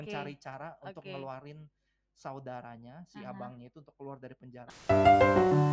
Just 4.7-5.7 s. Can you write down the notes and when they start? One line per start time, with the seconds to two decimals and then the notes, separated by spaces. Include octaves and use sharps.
4.89 G2 E5
5.04 G2 F5
5.21 G2 C5
5.36 F#3 F#4
5.51 D3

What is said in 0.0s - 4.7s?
mencari cara untuk Oke. ngeluarin saudaranya si Aha. abangnya itu untuk keluar dari penjara.